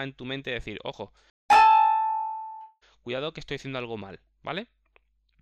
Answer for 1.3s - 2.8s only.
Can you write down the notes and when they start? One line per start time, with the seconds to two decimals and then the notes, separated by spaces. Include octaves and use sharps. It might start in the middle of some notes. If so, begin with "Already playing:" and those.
1.50 G#5 A5 E6